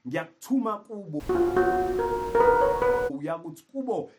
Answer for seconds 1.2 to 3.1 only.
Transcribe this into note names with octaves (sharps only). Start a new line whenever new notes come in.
F#4
F4
F#4
A#4
A#4
B4
C#5
B4